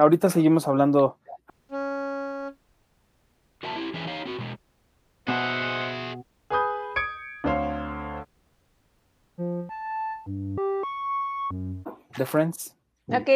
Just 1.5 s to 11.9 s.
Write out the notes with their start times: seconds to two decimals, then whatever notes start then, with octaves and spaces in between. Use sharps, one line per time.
1.71 C#4
3.63 F#4 A#4 E5 A5
3.76 E4 G4
3.94 E3 C#4 D4 G#4 B4 E5
4.07 D#4 G4 C#5 F5
4.26 C4 F#4
4.39 B2 G#3
5.28 B2 G#4 C5 D#5 E5 F#5
6.50 G#4 B4 G#5 B5 D#6 G6
6.96 D#6 G#6 C#7 D7
7.44 D2 D3 C4 C5 C#5 F5
9.38 F3
9.69 A5
10.26 G2
10.58 G4
10.83 C#6
11.51 F#2